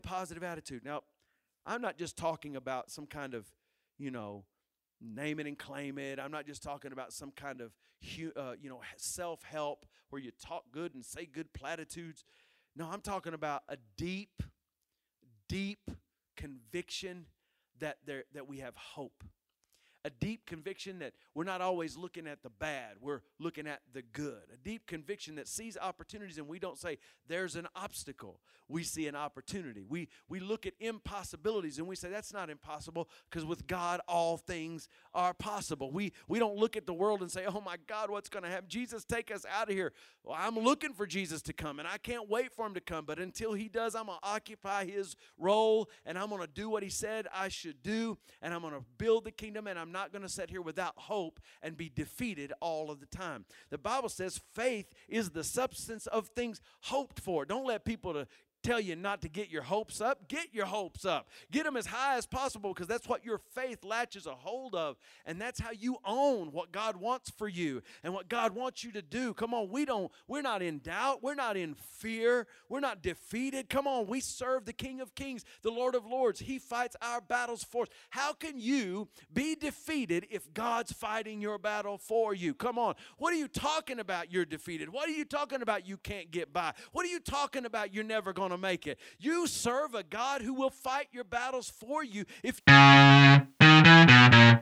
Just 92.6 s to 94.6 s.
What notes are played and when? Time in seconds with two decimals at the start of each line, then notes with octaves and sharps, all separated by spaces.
92.68 C#3
93.62 D#3
93.85 E3
94.08 B2
94.32 A#2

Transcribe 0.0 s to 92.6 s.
positive attitude. Now, I'm not just talking about some kind of, you know, name it and claim it. I'm not just talking about some kind of, uh, you know, self help where you talk good and say good platitudes. No, I'm talking about a deep, deep conviction that there that we have hope a deep conviction that we're not always looking at the bad, we're looking at the good. A deep conviction that sees opportunities and we don't say, there's an obstacle. We see an opportunity. We, we look at impossibilities and we say, that's not impossible because with God, all things are possible. We, we don't look at the world and say, oh my God, what's going to happen? Jesus, take us out of here. Well, I'm looking for Jesus to come and I can't wait for him to come. But until he does, I'm going to occupy his role and I'm going to do what he said I should do and I'm going to build the kingdom and I'm not going to sit here without hope and be defeated all of the time. The Bible says faith is the substance of things hoped for. Don't let people to tell you not to get your hopes up, get your hopes up. Get them as high as possible because that's what your faith latches a hold of. And that's how you own what God wants for you and what God wants you to do. Come on, we don't, we're not in doubt. We're not in fear. We're not defeated. Come on, we serve the King of Kings, the Lord of Lords. He fights our battles for us. How can you be defeated if God's fighting your battle for you? Come on. What are you talking about? You're defeated. What are you talking about? You can't get by. What are you talking about? You're never going to to make it. You serve a God who will fight your battles for you if